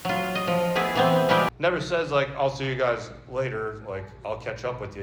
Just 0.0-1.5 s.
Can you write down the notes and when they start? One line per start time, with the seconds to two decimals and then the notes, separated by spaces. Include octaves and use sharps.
0.05 F#3 F4
0.35 D#5
0.47 F3
0.75 A3 B3 E4 G#4
0.95 E3 B3 C4
1.29 B2 G3 G#3 E4 G4